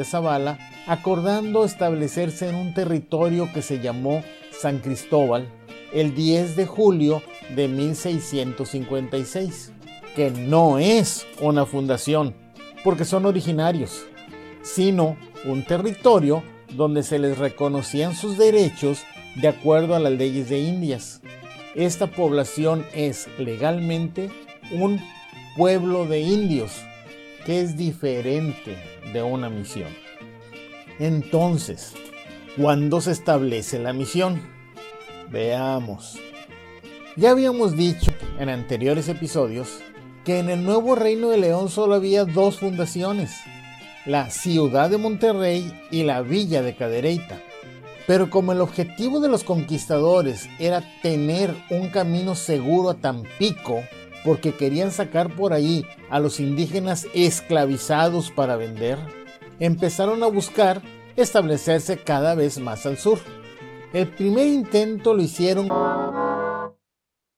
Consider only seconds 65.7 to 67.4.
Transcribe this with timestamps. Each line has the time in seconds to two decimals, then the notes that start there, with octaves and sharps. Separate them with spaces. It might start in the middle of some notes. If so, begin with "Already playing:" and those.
Already playing: E2 C#3 F#3
65.81 D4
65.95 C#4
66.08 G2 E3 G#3 C#4
66.37 D4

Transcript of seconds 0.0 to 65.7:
de Zavala, acordando establecerse en un territorio que se llamó San Cristóbal el 10 de julio de 1656, que no es una fundación, porque son originarios, sino un territorio donde se les reconocían sus derechos de acuerdo a las leyes de Indias. Esta población es legalmente un pueblo de indios, que es diferente de una misión. Entonces, ¿cuándo se establece la misión? Veamos. Ya habíamos dicho en anteriores episodios que en el nuevo Reino de León solo había dos fundaciones, la ciudad de Monterrey y la villa de Cadereyta. Pero como el objetivo de los conquistadores era tener un camino seguro a Tampico, porque querían sacar por ahí a los indígenas esclavizados para vender, empezaron a buscar establecerse cada vez más al sur. El primer intento lo hicieron